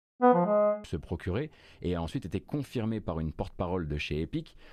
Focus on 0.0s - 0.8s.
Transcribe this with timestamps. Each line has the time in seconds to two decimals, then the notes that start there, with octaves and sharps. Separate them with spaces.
0.22 B3
0.34 F3
0.45 G#3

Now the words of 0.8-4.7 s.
se procurer et a ensuite été confirmée par une porte-parole de chez Epic.